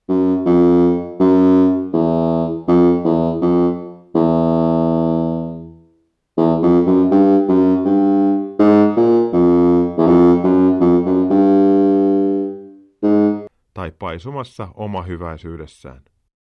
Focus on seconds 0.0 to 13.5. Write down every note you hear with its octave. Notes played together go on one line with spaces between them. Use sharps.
F#2
F2
F#2
E2
F2
E2
F2
E2
E2
F2
F#2
G2
F#2
G2
G#2
A#2
F2
E2
F2
F#2
F2
F#2
G2
G#2